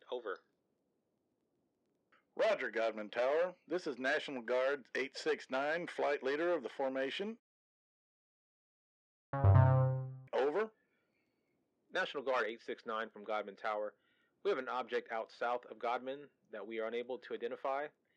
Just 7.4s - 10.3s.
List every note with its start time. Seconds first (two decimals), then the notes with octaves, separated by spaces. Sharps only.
9.33 C#3
9.44 G2
9.55 C3
9.66 C3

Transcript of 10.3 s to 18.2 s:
Over. National Guard 869 from Godman Tower. We have an object out south of Godman that we are unable to identify.